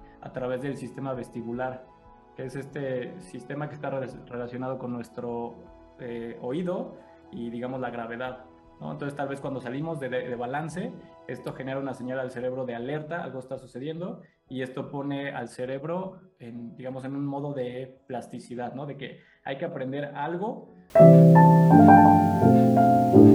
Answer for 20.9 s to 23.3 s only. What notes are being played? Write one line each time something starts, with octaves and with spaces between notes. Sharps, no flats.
E5
C3 E3 G3 C4 D5
A5
G2 F3 A3 G5
F5
G5
A5
G5
B2 A3 C4 F5
F5
A2 G3 D4